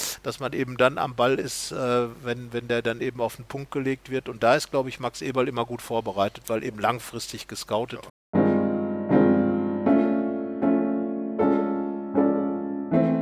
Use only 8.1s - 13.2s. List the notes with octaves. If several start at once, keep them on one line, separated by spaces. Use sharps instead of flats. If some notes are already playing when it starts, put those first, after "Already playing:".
G2 D#3 G#3 C4 F4
G2 D#3 G#3 C4 F4
A3 C#4 F4
A3 C#4 F4
G#3 C#4 F4 A4 D5
G#3 C#4 F4 A4 D5
E3 A3 C4